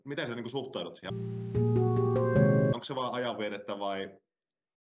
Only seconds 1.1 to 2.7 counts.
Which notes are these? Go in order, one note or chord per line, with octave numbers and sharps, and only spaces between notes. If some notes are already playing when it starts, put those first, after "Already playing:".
Already playing: A#2 F3 G#3 G4
A#2 G3 A#3 G#4
F#4
G4
C5
C3 D#3 G#3 C#5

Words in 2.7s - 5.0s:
Onko se vaan ajanviedettä vai